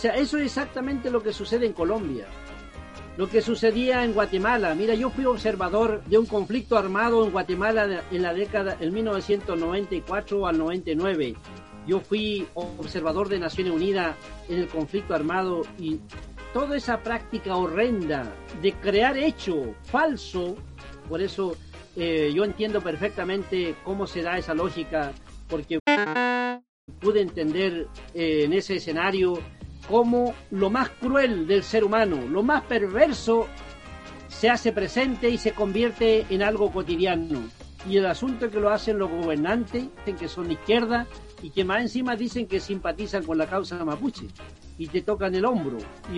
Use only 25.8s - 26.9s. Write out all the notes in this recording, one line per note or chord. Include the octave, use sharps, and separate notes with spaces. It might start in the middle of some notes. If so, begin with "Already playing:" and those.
D4
G#3
D#3
B3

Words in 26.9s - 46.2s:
pude entender eh, en ese escenario cómo lo más cruel del ser humano, lo más perverso se hace presente y se convierte en algo cotidiano. Y el asunto es que lo hacen los gobernantes, que son izquierda y que más encima dicen que simpatizan con la causa mapuche y te tocan el hombro y